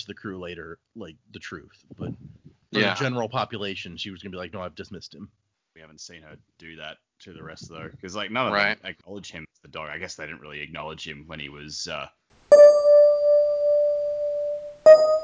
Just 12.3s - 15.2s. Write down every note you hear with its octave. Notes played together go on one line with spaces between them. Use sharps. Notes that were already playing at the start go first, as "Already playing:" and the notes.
D5
D#5